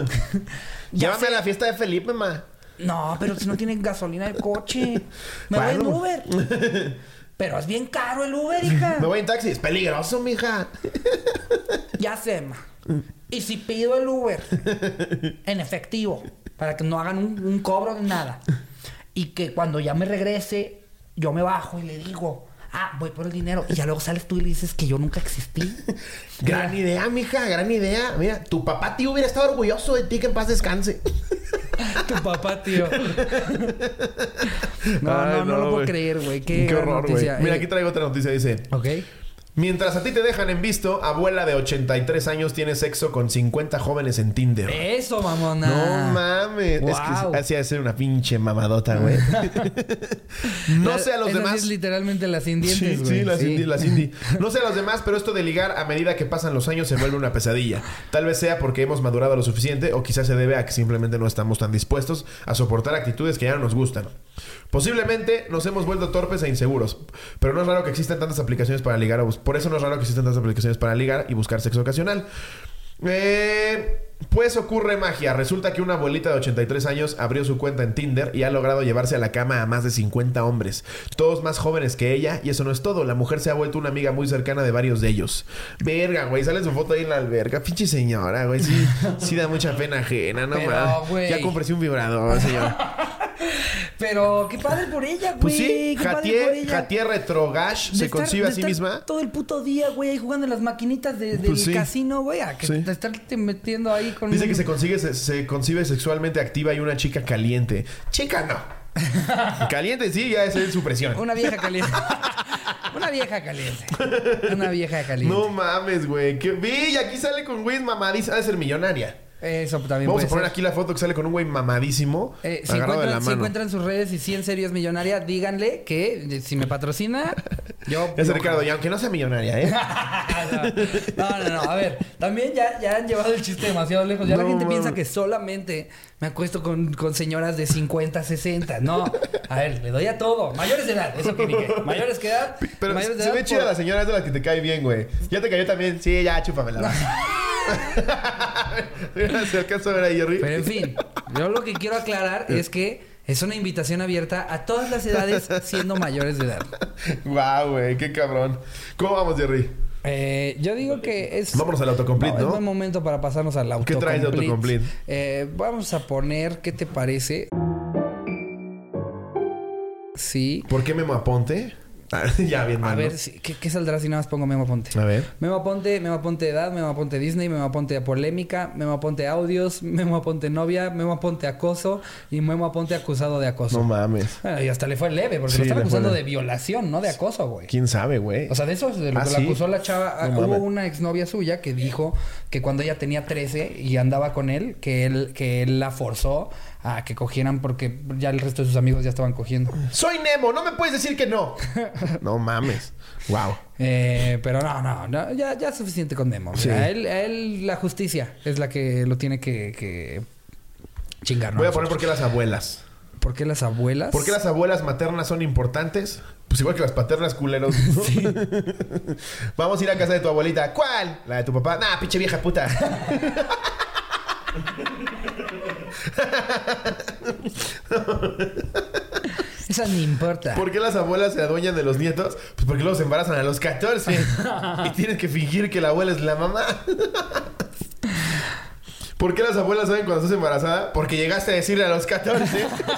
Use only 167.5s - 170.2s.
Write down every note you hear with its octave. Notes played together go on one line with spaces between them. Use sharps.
E2 F4
C2 D4 D5
B1 D7
G1 C#5
F4 G4 G#4 G5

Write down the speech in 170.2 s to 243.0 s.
Si. ¿Por qué Memo Aponte? Ya, bien A mal. ver, ¿no? si- ¿qué, qué saldrá si nada más pongo Memo Aponte? A ver. Memo Aponte, Memo Aponte edad, Memo Aponte Disney, Memo Aponte polémica, Memo Aponte audios, Memo Aponte novia, Memo Aponte acoso y Memo Aponte acusado de acoso. No mames. Bueno, y hasta le fue leve, porque Sí, lo están acusando de violación, no de acoso, güey. ¿Quién sabe, güey? O sea, de eso, de lo ¿Ah, que sí? la acusó la chava, ah, No hubo mames. una exnovia suya que dijo que cuando ella tenía 13 y andaba con él, que él, que él la forzó a que cogieran porque ya el resto de sus amigos ya estaban cogiendo. Soy Nemo, no me puedes decir que no. no mames. Wow. Eh, pero no, no, no, ya, ya es suficiente con Memo. Sí. A él, a él la justicia es la que lo tiene que, que chingar. ¿no? Voy a poner por Nosotros. qué las abuelas. ¿Por qué las abuelas? ¿Por qué las abuelas maternas son importantes? Pues igual que las paternas culeros. Vamos a ir a casa de tu abuelita. ¿Cuál? La de tu papá. Nah, pinche vieja puta. Esa ni importa. ¿Por qué las abuelas se adueñan de los nietos? Pues porque luego se embarazan a los 14. y tienes que fingir que la abuela es la mamá. ¿Por qué las abuelas saben cuando estás embarazada? Porque llegaste a decirle a los 14